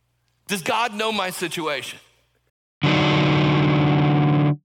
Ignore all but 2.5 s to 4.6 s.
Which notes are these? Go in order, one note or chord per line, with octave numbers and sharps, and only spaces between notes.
D3 F#3 D4 D#4